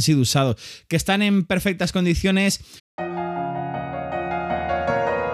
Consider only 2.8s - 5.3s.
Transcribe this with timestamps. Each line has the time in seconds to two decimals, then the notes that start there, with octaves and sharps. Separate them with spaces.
2.98 F3 D#5 F#5
3.17 F5 G#5
3.36 C#3 F5 G#5
3.55 D#5 F#5
3.74 D#2 D#5 F#5
3.93 C#5 F5
4.12 F3 D#5 F#5
4.31 F5 G#5
4.50 D#2 D#5 F#5
4.69 C#5 F5
4.87 D#2 A#4 C#5
5.07 B4 D#5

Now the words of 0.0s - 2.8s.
sido usados. Que están en perfectas condiciones,